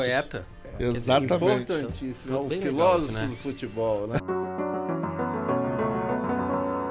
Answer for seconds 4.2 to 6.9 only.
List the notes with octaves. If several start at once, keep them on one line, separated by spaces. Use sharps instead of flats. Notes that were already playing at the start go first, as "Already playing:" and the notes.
Already playing: F#2
F#3 F#4
F#3
F#3 D4
F#3
E3 C#4
F#2
E3 B3
A3
B2 C#4
C#2
C#2 A3
F#3
A3 B3
F#2
B3
F#2
F#2 C#4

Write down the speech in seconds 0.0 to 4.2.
Poeta. É, Exatamente. Importantíssimo. É um filósofo legal, né? do futebol, né?